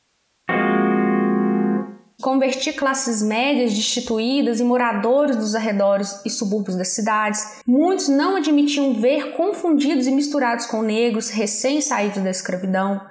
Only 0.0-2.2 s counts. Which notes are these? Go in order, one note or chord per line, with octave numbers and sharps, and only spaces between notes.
F3 G#3 A#3 C4 F#4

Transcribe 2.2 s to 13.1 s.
convertia classes médias destituídas e moradores dos arredores e subúrbios das cidades. Muitos não admitiam ver confundidos e misturados com negros recém-saídos da escravidão.